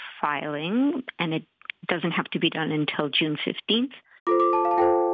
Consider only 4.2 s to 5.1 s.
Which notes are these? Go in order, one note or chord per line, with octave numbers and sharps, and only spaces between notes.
F4 A4 C5 D6
D6
A5
F5
A5
F4 A4 C5 G5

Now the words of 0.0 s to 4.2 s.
filing and it doesn't have to be done until June 15th,